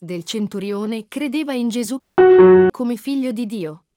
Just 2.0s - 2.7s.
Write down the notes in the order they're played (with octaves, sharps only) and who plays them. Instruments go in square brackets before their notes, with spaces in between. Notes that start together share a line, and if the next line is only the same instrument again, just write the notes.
[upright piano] F#4
F#3